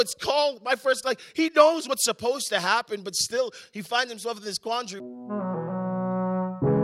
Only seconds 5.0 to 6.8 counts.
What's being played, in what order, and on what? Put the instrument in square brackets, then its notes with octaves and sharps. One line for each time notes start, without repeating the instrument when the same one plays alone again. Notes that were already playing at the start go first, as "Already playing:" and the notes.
Already playing: [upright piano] B2
[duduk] G#3
F#3
E3
F#3
[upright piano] C#3 G#3 [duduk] E3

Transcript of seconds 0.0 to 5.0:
It's called my first. Like, he knows what's supposed to happen, but still, he finds himself in this quandary